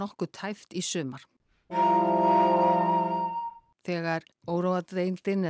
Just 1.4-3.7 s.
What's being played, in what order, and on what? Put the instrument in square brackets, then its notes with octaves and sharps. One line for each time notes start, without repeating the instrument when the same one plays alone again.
[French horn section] F3 G3 E4 [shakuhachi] A#5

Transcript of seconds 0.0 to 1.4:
nokkuð tæft í sumar